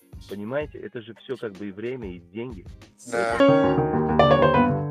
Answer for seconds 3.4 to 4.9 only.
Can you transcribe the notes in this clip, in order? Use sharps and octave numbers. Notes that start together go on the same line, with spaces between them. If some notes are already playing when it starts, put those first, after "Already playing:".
Already playing: C#4 C#5
D#3
D2
D#3
D#2
D#2
D3 D5
C#5
D#2 C5
G2 B3 B4
D3